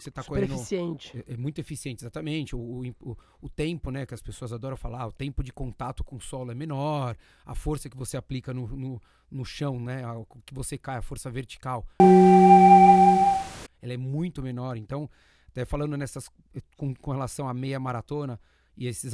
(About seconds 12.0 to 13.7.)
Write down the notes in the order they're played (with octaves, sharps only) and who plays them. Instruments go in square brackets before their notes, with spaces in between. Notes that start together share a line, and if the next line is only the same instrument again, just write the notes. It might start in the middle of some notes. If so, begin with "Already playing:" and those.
Already playing: [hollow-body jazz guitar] F#3 [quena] G5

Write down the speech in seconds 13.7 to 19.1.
ela é muito menor. Então, até falando nessas. com, com relação à meia maratona e esses